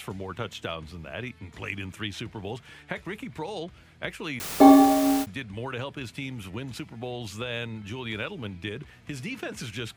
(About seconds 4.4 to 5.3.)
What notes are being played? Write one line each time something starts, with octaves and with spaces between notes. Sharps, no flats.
C#4 G#4 D#5 G5 C#6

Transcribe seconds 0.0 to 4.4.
for more touchdowns than that. He played in three Super Bowls. Heck, Ricky Proehl actually